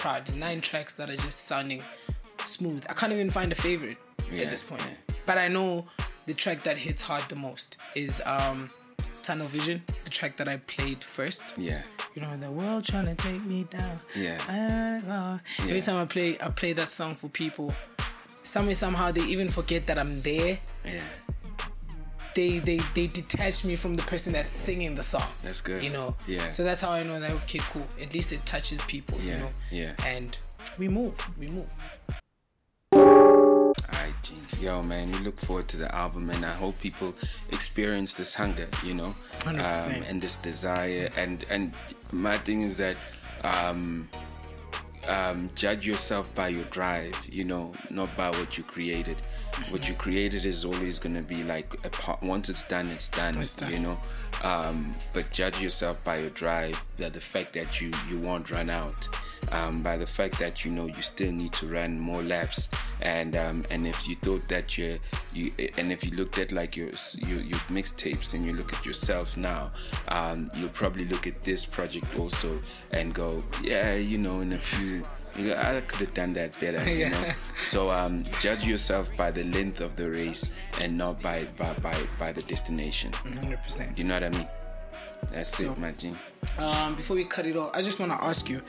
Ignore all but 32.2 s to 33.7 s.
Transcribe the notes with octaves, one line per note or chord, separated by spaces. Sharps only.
D4 G4 G#4 C#5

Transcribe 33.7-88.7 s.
G. Yo, man, we look forward to the album, and I hope people experience this hunger, you know, 100%. and this desire. And and my thing is that um, um, judge yourself by your drive, you know, not by what you created. What you created is always going to be like a part. Once it's done, it's done. It's done. You know, um, but judge yourself by your drive. That the fact that you you won't run out. Um, by the fact that you know you still need to run more laps, and um, and if you thought that you you and if you looked at like your your, your mixtapes and you look at yourself now, um, you'll probably look at this project also and go, yeah, you know, in a few I could have done that better. You Yeah. know? So um, judge yourself by the length of the race and not by by by, by the destination. 100%. You know what I mean? That's So- it, my. Um, before we cut it off, I just want to ask you.